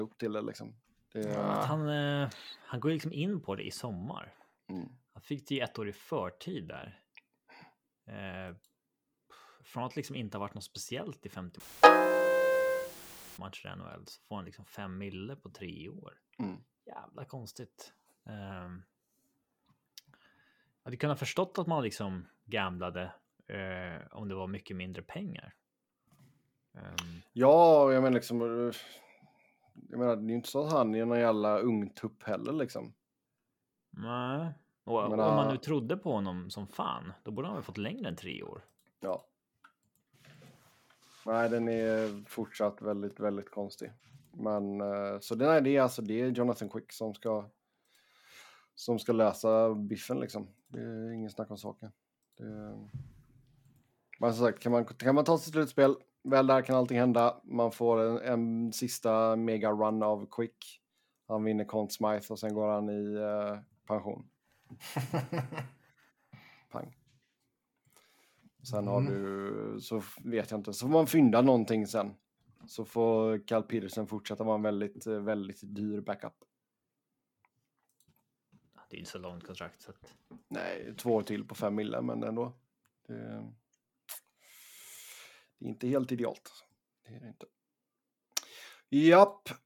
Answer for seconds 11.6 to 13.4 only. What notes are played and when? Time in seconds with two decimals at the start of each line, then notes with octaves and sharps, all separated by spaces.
11.83 E3 F#3 D#4 B4 C5 D#5 G#5